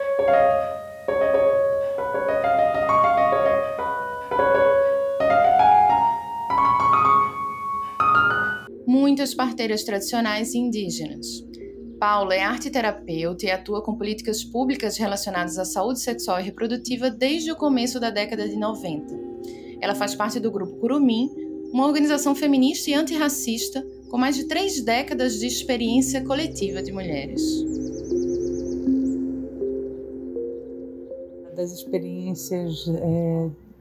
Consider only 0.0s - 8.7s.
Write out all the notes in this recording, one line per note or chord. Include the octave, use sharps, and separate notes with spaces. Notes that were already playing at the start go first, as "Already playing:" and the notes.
Already playing: C#5
C#5
F5
D#5
C#5
D#5
C#5
B4
C#5
D#5
F5
D#5
D#5
C#6
F5
D#5
C#5
D#5
B4
B4
C#5
C#5
D#5
F5
F#5
G#5
A#5
B5
C#6
B5
C#6
D#6
C#6
D#6
F6
F#6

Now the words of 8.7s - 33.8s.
muitas parteiras tradicionais e indígenas. Paula é arte terapeuta e atua com políticas públicas relacionadas à saúde sexual e reprodutiva desde o começo da década de 90. Ela faz parte do grupo Curumim, uma organização feminista e antirracista com mais de três décadas de experiência coletiva de mulheres. das experiências é,